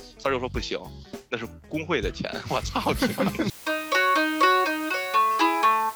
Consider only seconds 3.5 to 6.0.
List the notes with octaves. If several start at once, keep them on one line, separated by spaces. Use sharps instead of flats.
D#4
F#4 C#5
D#4
F#4 C#5
D#4
F#4 C#5
A3
E4 G#4
A3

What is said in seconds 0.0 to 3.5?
三儿就说不行，那是工会的钱，我操你妈！